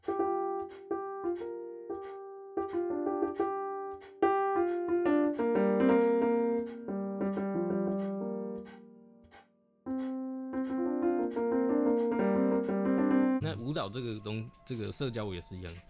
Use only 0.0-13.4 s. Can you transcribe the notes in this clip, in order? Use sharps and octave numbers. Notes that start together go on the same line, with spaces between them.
G4
G4
F4
G4
F4
A#4
G4
G4
F4
D4
G4
G4
G4
G4
F4
F4
D4
A#3
G3
C4
A#3
A#3
G3
G3
G3
F3
G3
G3
A#3
C4
C4
C4
F4
D4
F4
A#3
A#3
C4
D4
A#3
A#3
G3
C4
A#3
G3
C4
D4
C4